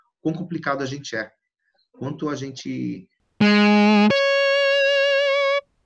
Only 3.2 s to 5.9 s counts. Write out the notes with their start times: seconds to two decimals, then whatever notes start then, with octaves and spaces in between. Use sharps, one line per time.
3.41 G#3
4.11 C#5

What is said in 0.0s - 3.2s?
quão complicado a gente é. Quanto a gente.